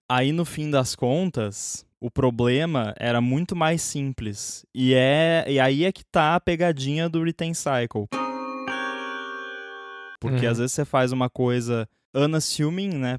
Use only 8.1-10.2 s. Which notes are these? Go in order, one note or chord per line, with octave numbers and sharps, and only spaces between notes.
C4 C#4 D#4 G#4 D#5 C#6
G4 A#4 C#5 F#6 G6 F#7